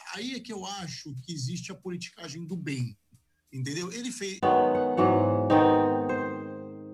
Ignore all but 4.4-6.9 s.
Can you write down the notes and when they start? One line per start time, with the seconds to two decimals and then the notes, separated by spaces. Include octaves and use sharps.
4.43 D#3 F#3 G#3 B3
4.75 F#5
4.97 G#2 E3 F#3 F#5
5.50 D#3 B3 C4 D#4
6.09 C5